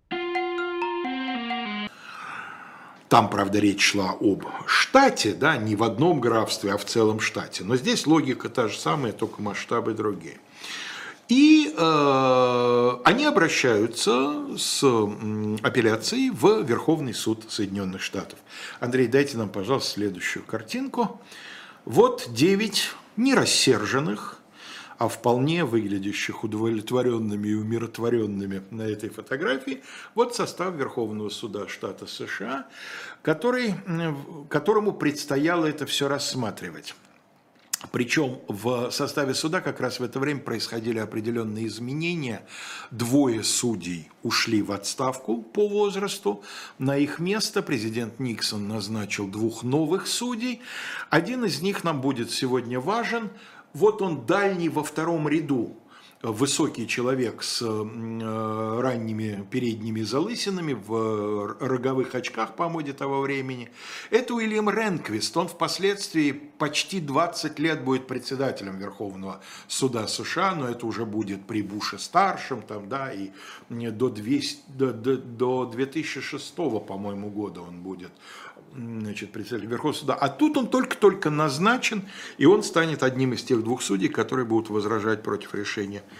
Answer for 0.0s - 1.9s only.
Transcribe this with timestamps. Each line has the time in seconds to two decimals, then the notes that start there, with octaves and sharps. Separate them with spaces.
0.12 F4 F#5
0.35 F#5
0.58 F6
0.82 A#5
1.04 C4 F#5
1.28 F#5
1.35 A#3
1.50 F#5
1.65 G#3